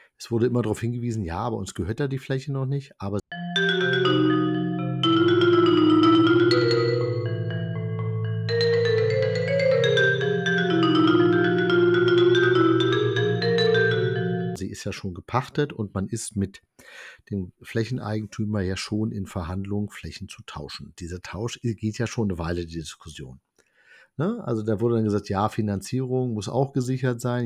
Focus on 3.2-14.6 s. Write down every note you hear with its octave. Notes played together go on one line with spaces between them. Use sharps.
F3
F3 G4
F#4
C3 G4
F#4
C3 D#4
F3
F3
C3
A2 E4
F4
E3 F#4
F4
E3 E4
D#4
A2 D#4
E4
B2 E4
E4
B2 F4
F#4
B2 B4
A#4
B4
B2
A2
E3
E3
A2
A2
E3
E3 A#4
A#4
A2 B4
A4
C3 B4
C5
E3 B4
B4
E3 C#5
C5
C3 A#4
G#4
C3 G4
F3 G#4
F3 G4
F#4
C3 E4
D#4
A#2 E4
F4
F3
G4
F3 F#4
F#4
A#2 F4
B2 F#4
F4
B2 F#4
G4
B2 F#4
E4
B2
G4
A#2 G#4
F3 G#4
F3 A#4
A4
A#2
G4
C3 F#4
F3
F3